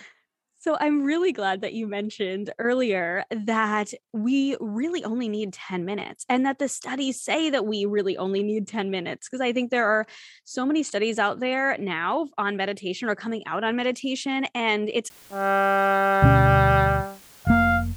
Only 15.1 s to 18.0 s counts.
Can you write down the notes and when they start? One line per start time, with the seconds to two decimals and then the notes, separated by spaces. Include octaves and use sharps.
15.33 G3
16.22 D2 B2 C#4
17.47 F1 A#3 F5